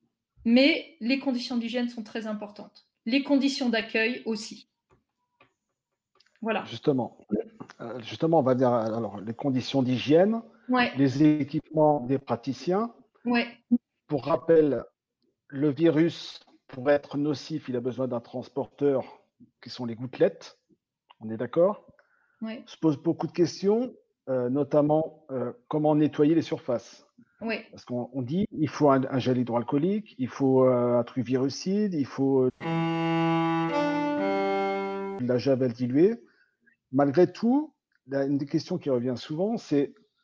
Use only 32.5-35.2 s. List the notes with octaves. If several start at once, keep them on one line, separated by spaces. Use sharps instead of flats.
E3
D4
G3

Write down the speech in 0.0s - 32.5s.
mais les conditions d'hygiène sont très importantes. Les conditions d'accueil aussi. Voilà. Justement, euh, justement, on va dire alors les conditions d'hygiène, les équipements des praticiens. Ouais. Pour rappel, le virus pour être nocif, il a besoin d'un transporteur qui sont les gouttelettes. On est d'accord? Oui. Se pose beaucoup de questions, euh, notamment euh, comment nettoyer les surfaces. Oui. Parce qu'on dit il faut un, gel hydroalcoolique, il faut un truc virucide, il faut